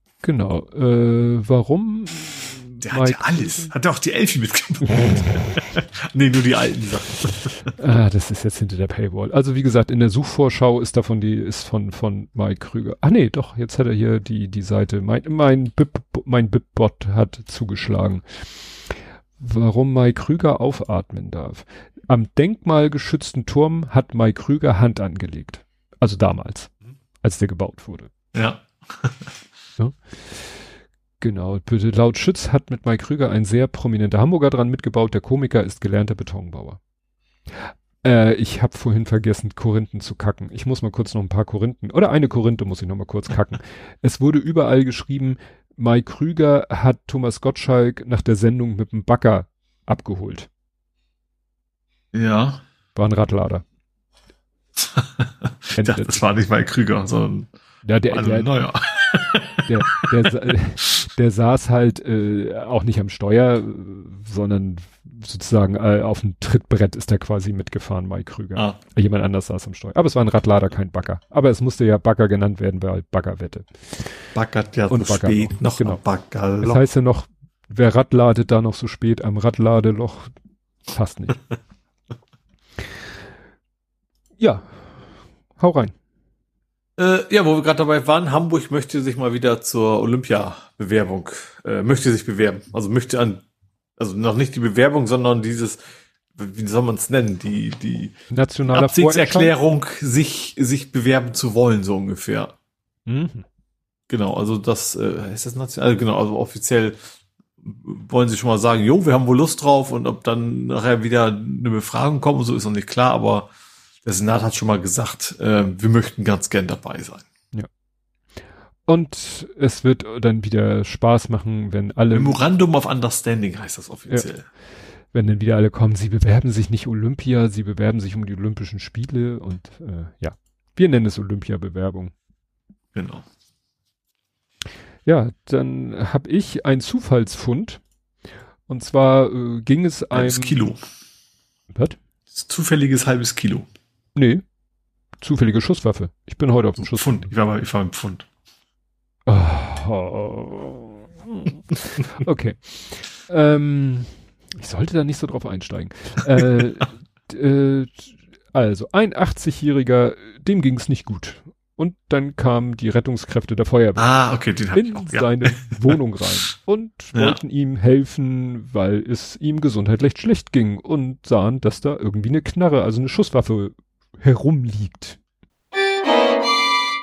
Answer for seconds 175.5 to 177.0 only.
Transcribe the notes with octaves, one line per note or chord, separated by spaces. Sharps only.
G4 A6 D7
A#3 B3 C#4 D#4 E4 D#5
B5 D6 C7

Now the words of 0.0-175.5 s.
Genau. Äh, warum? Der hat ja alles. Hat er auch die Elfi mitgebracht? nee, nur die alten Sachen. Ah, das ist jetzt hinter der Paywall. Also wie gesagt, in der Suchvorschau ist davon die, ist von, von Mike Krüger. Ah nee, doch, jetzt hat er hier die, die Seite. Mein, mein Bip, mein Bip-Bot hat zugeschlagen. Warum Mike Krüger aufatmen darf. Am denkmalgeschützten Turm hat Mike Krüger Hand angelegt. Also damals, als der gebaut wurde. Ja. Genau. Laut Schütz hat mit Mike Krüger ein sehr prominenter Hamburger dran mitgebaut. Der Komiker ist gelernter Betonbauer. Äh, ich habe vorhin vergessen, Korinthen zu kacken. Ich muss mal kurz noch ein paar Korinthen, oder eine Korinthe muss ich noch mal kurz kacken. es wurde überall geschrieben, Mike Krüger hat Thomas Gottschalk nach der Sendung mit dem Bagger abgeholt. Ja. War ein Radlader. Das war nicht mal Krüger, sondern Ja, der, also neuer. der, der, der saß halt äh, auch nicht am Steuer, sondern sozusagen äh, auf dem Trittbrett ist er quasi mitgefahren, Mike Krüger. Ah, Jemand anders saß am Steuer. Aber es war ein Radlader, kein Bagger. Aber es musste ja Bagger genannt werden, weil Baggerwette. baggert ja Und so Bagger spät noch, noch genau. ein Bagger. Das heißt ja noch, wer Radladet da noch so spät am Radladeloch, passt nicht. ja, hau rein. Äh, ja, wo wir gerade dabei waren, Hamburg möchte sich mal wieder zur Olympia-Bewerbung, äh, möchte sich bewerben. Also möchte an, also noch nicht die Bewerbung, sondern dieses, wie soll man es nennen, die, die Nationaler Absichtserklärung, sich, sich bewerben zu wollen, so ungefähr. Mhm. Genau, also das, äh, ist das national, also genau, also offiziell wollen sie schon mal sagen, jo, wir haben wohl Lust drauf und ob dann nachher wieder eine Befragung kommt und so ist noch nicht klar, aber der Senat hat schon mal gesagt, äh, wir möchten ganz gern dabei sein. Und es wird dann wieder Spaß machen, wenn alle, Memorandum of Understanding heißt das offiziell. wenn dann wieder alle kommen, sie bewerben sich nicht Olympia, sie bewerben sich um die Olympischen Spiele und äh, ja, wir nennen es Olympia-Bewerbung. Genau. Ja, dann habe ich einen Zufallsfund. Und zwar äh, ging es einem. Halbes Kilo. Was? Zufälliges halbes Kilo. Nee. Zufällige Schusswaffe. Ich bin heute auf dem Schuss. Pfund. Ich war, mal, ich war im Pfund. Oh. Okay. ähm, ich sollte da nicht so drauf einsteigen. äh, äh, also, ein 80-Jähriger, dem ging es nicht gut. Und dann kamen die Rettungskräfte der Feuerwehr. Ah, okay, den hab ich in auch. Ja. seine Wohnung rein und Ja. wollten ihm helfen, weil es ihm gesundheitlich schlecht ging und sahen, dass da irgendwie eine Knarre, also eine Schusswaffe herumliegt.